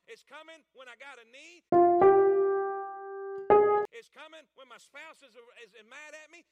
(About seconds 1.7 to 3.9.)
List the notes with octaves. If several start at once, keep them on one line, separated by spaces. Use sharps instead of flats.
F4
G4
G#4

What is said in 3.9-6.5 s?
It's coming when my spouse is, is, mad at me.